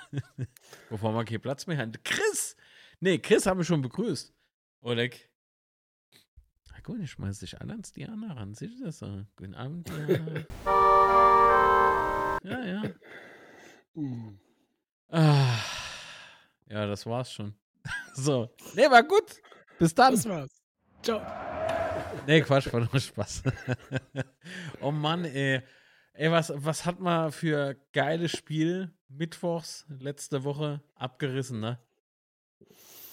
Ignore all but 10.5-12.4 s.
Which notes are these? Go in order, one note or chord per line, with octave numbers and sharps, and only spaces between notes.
G3 A#4 D5
A#3 A#4 D5
G3 A4 C5
D#4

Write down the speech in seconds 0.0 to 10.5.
Bevor wir keinen Platz mehr haben. Chris! Nee, Chris haben wir schon begrüßt. Oleg. Na gut, ich schmeiß dich alle ans Diana ran. Siehst du das so? Guten Abend, Diana.